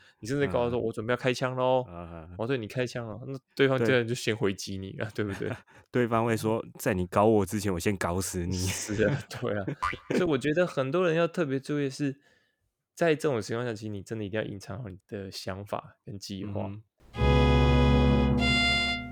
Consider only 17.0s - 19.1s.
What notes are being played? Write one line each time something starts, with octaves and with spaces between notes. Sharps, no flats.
C#2 B2 G#4 B4
F5